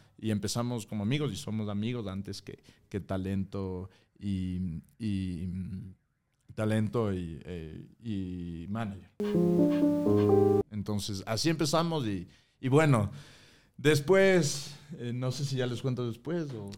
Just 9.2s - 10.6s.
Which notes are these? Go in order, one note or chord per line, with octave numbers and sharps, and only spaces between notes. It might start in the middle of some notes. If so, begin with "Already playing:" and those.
Already playing: G#3
F3
D4
D4
G#2
G4